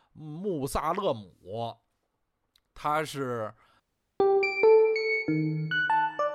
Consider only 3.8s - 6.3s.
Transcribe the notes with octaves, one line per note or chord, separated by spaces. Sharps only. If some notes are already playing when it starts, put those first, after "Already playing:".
G4
D7
A4
C#7
D#3
F#6
A5
D5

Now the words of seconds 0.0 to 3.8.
穆萨勒姆，他是